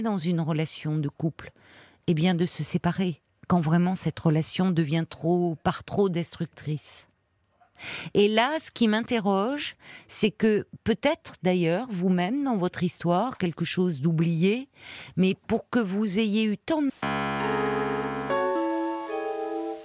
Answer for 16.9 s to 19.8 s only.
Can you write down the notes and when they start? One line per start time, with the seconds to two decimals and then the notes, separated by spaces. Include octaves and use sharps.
17.02 C#2
17.40 C4 G#4 A4 A#5
18.30 F#4 C#5 A5
18.55 E4
19.08 G#4 A4 D#5 G5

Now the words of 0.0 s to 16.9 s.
dans une relation de couple, eh bien, de se séparer, quand vraiment cette relation devient trop, par trop destructrice. Et là, ce qui m'interroge, c'est que peut-être d'ailleurs, vous-même, dans votre histoire, quelque chose d'oublié, mais pour que vous ayez eu tant de